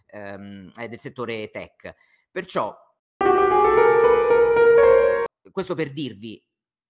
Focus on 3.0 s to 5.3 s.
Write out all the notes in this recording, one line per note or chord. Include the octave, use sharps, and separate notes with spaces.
G4
F#4
G4
G#4
A4
A#4
B4
A#4
A#4
C#5
C5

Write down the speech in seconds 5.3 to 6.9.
questo per dirvi